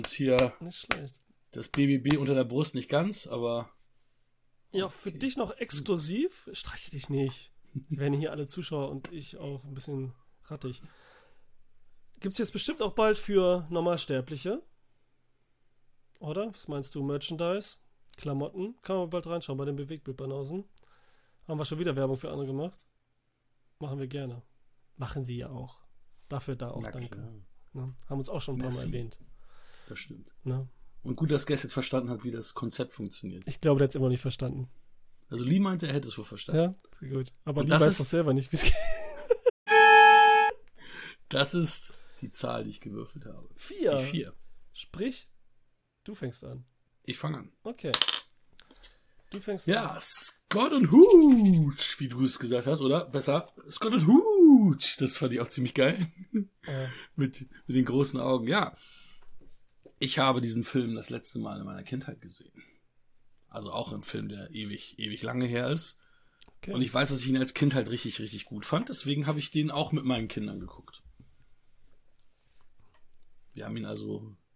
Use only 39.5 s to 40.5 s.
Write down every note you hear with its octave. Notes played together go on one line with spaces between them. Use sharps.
A4 G#5